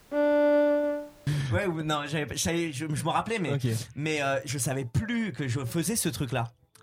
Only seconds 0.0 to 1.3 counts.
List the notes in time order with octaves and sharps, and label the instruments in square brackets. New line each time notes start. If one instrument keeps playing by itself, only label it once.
[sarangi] D4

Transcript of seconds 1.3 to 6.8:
ouais ou- non je, je, je me rappelais mais Ok. mais euh, je savais plus que je faisais ce truc là